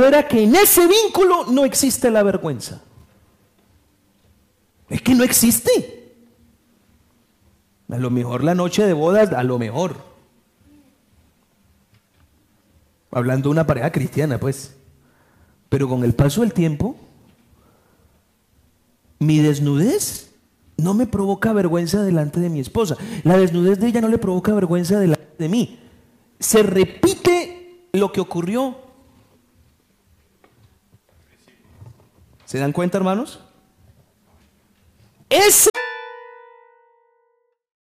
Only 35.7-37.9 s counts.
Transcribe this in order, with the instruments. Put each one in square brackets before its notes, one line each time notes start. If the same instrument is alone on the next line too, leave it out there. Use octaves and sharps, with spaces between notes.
[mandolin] A#4 B4 A5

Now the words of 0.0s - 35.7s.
verá que en ese vínculo no existe la vergüenza. Es que no existe. A lo mejor la noche de bodas, a lo mejor. Hablando de una pareja cristiana, pues. Pero con el paso del tiempo, mi desnudez no me provoca vergüenza delante de mi esposa. La desnudez de ella no le provoca vergüenza delante de mí. Se repite lo que ocurrió. ¿Se dan cuenta, hermanos? Ese